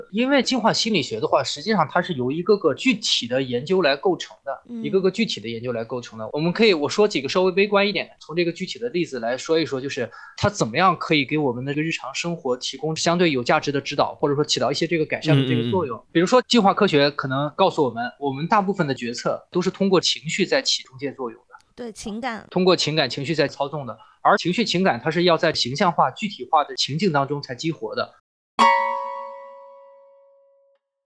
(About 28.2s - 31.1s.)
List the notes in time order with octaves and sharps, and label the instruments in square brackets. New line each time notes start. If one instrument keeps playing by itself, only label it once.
[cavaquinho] C#5 A#5 B5 C#6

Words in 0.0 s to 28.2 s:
呃，因为进化心理学的话，实际上它是由一个个具体的研究来构成的，嗯一个个具体的研究来构成的。我们可以我说几个稍微微观一点，从这个具体的例子来说一说，就是它怎么样可以给我们的这个日常生活提供相对有价值的指导，或者说起到一些这个改善的这个作用。比如说，进化科学可能告诉我们，我们大部分的决策都是通过情绪在起中介作用的。对情感，通过情感情绪在操纵的，而情绪情感它是要在形象化、具体化的情境当中才激活的。